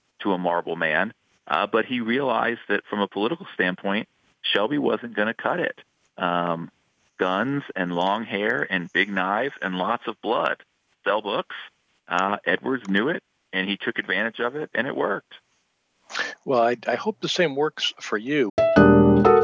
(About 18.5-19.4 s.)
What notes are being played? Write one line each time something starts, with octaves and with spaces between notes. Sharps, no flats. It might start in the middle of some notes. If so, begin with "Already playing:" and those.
E5
E1 G3 A#3 D4 D#6 F#6
F#4 A4 A#4 F#5 D#6 E6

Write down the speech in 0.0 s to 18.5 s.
to a marble man. Uh, but he realized that from a political standpoint, Shelby wasn't going to cut it. Um, guns and long hair and big knives and lots of blood. Sell books. Uh, Edwards knew it, and he took advantage of it, and it worked. Well, I, I, hope the same works for you.